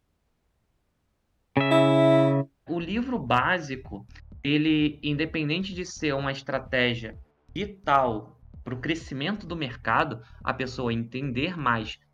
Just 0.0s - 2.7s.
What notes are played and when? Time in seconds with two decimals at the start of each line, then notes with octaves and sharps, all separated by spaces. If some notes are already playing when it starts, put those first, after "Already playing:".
1.57 C#3 E5
1.71 E4